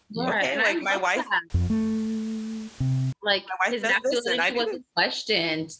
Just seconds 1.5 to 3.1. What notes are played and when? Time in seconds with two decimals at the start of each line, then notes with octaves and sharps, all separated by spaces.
1.54 F2
1.70 A3
2.80 C3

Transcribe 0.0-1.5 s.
Okay, and like, my wife- that.